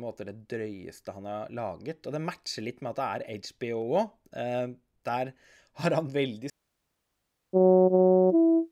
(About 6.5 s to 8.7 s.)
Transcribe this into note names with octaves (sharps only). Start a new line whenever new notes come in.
F#3
F#3
E4